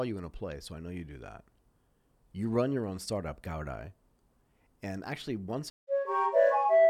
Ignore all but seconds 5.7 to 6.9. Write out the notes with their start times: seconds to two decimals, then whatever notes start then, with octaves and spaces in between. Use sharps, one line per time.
5.89 C#5
6.06 G4 A#5 C#6
6.33 B4 C#5 D5 E5
6.50 G#5 C#6
6.68 G4 E5